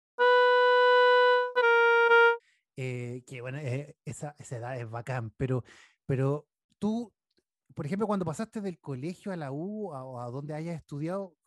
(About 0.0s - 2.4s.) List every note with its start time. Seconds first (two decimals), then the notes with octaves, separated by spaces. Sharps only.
0.20 B4
1.57 B4
1.62 A#4
2.10 A#4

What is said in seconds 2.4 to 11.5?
eh, que bueno, eh, esa, esa edad es bacán. Pero, pero tú, por ejemplo, cuando pasaste del colegio a la U a- o a donde hayas estudiado,